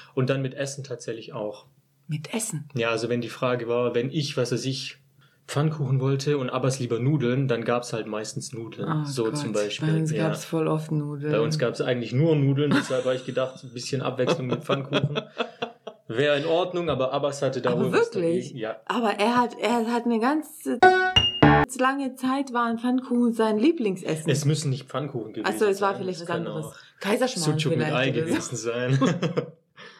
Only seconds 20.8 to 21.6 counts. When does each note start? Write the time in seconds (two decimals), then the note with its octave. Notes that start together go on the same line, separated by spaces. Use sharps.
20.82 F#4
21.16 F7
21.43 D2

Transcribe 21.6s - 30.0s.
lange Zeit waren Pfannkuchen sein Lieblingsessen. Es müssen nicht Pfannkuchen gewesen Achso, es war sein. vielleicht was anderes. Kaiserschmarrn Sucuk mit Ei vielleicht gewesen sein.